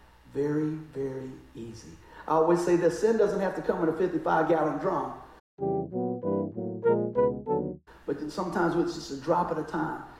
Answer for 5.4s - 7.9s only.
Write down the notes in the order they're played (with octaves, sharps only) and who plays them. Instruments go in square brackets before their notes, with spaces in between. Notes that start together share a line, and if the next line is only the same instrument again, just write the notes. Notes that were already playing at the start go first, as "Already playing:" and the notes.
[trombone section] F2 C#3 E3 G3 G4
A#2 F#3 B3
G2 E3 G3 A#3 B4
A2 F#3 A#3
A#2 F3 G#3 A#4
C#2 B2 G#3 B3 B4
D#2 D3 F#3 B3 A4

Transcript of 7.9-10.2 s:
but sometimes it's just a drop at a time.